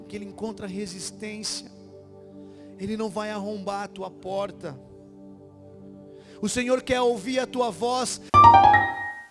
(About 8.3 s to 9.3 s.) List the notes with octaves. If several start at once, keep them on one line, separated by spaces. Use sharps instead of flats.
D6
A#5
G5
G#5
A#6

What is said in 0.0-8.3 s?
que ele encontra resistência. Ele não vai arrombar a tua porta. O Senhor quer ouvir a tua voz